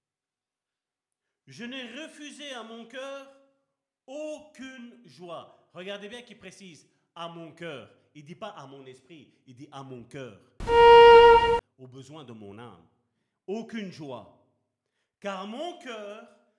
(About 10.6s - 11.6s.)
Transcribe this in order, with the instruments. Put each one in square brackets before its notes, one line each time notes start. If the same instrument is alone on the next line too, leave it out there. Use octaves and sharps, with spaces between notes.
[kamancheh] A#4